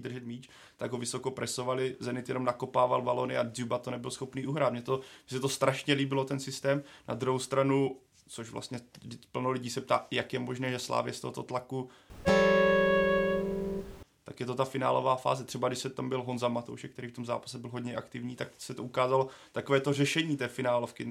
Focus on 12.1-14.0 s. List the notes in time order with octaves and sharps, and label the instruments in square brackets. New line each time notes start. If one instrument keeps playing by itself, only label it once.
[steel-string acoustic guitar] F3 G3 A4 [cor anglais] C#5